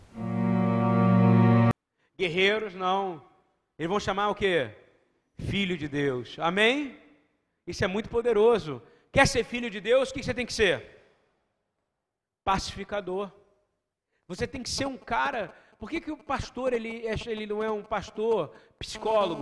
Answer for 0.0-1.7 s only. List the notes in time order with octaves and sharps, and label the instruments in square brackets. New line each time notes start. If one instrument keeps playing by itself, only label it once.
[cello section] A#2 F#3 A#3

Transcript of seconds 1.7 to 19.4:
guerreiros, não. Eles vão chamar o que? Filho de Deus. Amém? Isso é muito poderoso. Quer ser filho de Deus? O que você tem que ser? Pacificador. Você tem que ser um cara por que, que o pastor ele, ele não é um pastor psicólogo?